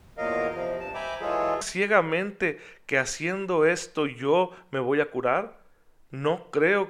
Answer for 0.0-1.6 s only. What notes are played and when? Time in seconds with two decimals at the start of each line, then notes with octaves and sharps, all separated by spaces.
0.18 E2 A#2 F#3 A#4 D#5 F5
0.54 C3 F3
0.80 G2 A5
0.95 E5 G5 G#5 A#5 B5 D6
1.21 E3 F#3 G#3 F4 G#4 A4